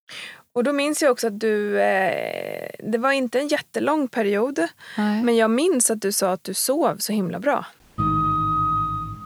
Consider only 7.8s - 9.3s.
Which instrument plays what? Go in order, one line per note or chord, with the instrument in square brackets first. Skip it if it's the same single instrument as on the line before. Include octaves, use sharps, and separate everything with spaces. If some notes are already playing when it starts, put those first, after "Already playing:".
[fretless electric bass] A1 G#2 D#3 [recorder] D#6